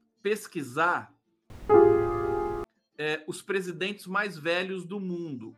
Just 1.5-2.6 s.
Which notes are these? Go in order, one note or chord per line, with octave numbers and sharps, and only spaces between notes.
G#4
F4 G4